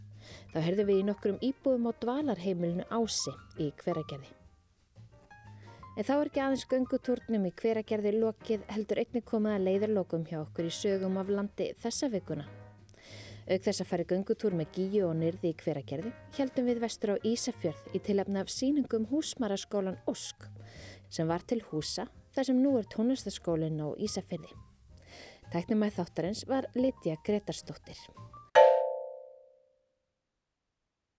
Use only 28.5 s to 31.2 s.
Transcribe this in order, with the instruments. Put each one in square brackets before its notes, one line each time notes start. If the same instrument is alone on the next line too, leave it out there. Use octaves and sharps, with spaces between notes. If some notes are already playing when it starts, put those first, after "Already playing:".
[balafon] B4 C5 D5 E5 F5 A5